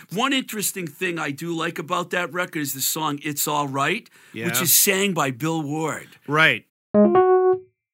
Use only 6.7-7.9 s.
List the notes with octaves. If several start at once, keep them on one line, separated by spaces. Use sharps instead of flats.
G#3
F4
F#4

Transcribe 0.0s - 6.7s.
One interesting thing I do like about that record is the song "It's All Right," which is sang by Bill Ward. Right.